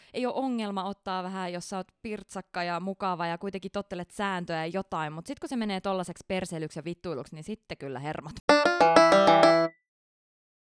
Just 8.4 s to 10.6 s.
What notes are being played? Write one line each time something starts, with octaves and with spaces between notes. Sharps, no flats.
D4
F4
E3
E4
G3
E3
E4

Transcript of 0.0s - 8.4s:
ei ole ongelma ottaa vähän, jos sä oot pirtsakka ja mukava ja kuitenkin tottelet sääntöjä ja jotain, mutta sitten kun se menee tollaseksi perseilyksi ja vittuiluksi, niin sitten kyllä hermot